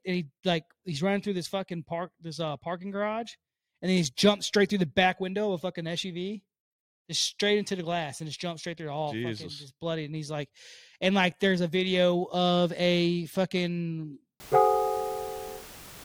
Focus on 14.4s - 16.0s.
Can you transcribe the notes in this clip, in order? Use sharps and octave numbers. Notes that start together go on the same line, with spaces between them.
G4 A4 C5 F#5 G#5 D#6